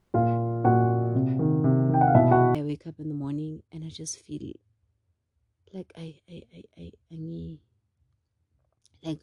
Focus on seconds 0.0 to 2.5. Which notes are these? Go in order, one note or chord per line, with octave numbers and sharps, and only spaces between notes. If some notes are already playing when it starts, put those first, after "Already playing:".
A#2 F4 F5
A#2 F#4 F#5
C3
D#3
C3
D#3 G5
F#5
F5
B2 E4 E5
F#4 F#5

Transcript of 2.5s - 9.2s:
I wake up in the morning and I just feel like I I I I, I like